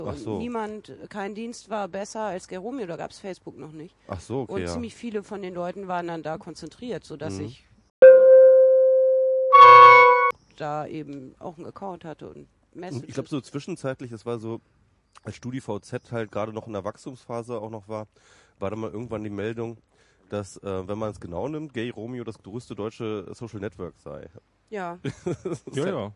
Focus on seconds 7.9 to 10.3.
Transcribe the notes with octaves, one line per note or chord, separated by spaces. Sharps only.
C5
B4 C#6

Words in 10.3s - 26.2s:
da eben auch einen Account hatte und Messages. Ich glaube so zwischenzeitlich, es war so, als StudiVZ halt gerade noch in der Wachstumsphase auch noch war, war da mal irgendwann die Meldung, dass, äh, wenn man es genau nimmt, Gay Romeo das größte deutsche Social Network sei. Ja, Das ist Ja, halt ja.